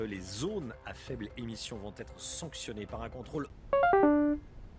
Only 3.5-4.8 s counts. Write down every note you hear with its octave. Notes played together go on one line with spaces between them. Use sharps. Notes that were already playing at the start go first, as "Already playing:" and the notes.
C#5
F5
G4
D4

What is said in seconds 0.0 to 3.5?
les zones à faible émission, vont être sanctionnés par un contrôle